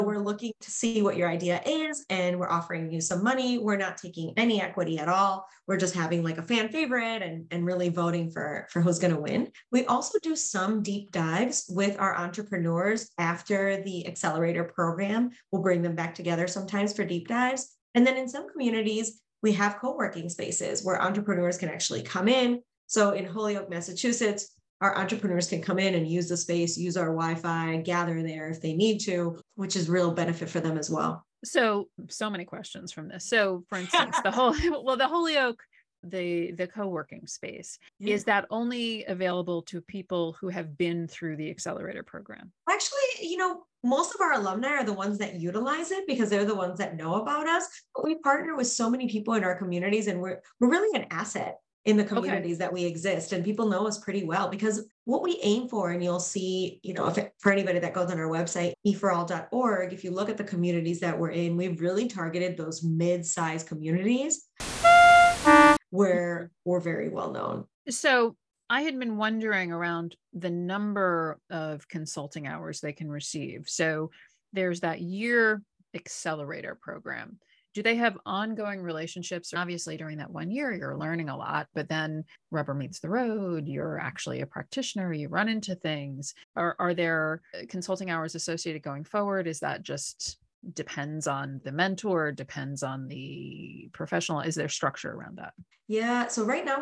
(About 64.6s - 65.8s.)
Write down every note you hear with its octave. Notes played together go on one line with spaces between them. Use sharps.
F5
D4 D#4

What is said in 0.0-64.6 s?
mm-hmm. we're looking to see what your idea is, and we're offering you some money. We're not taking any equity at all. We're just having like a fan favorite and, and really voting for, for who's going to win. We also do some deep dives with our entrepreneurs after the accelerator program. We'll bring them back together sometimes for deep dives. And then in some communities, we have co-working spaces where entrepreneurs can actually come in so in Holyoke, Massachusetts, our entrepreneurs can come in and use the space, use our Wi-Fi, gather there if they need to, which is real benefit for them as well. So, so many questions from this. So, for instance, the whole well, the Holyoke, the the co-working space yeah. is that only available to people who have been through the accelerator program? Actually, you know, most of our alumni are the ones that utilize it because they're the ones that know about us. But we partner with so many people in our communities, and we're we're really an asset in the communities okay. that we exist and people know us pretty well because what we aim for and you'll see you know if it, for anybody that goes on our website eforall.org if you look at the communities that we're in we've really targeted those mid-sized communities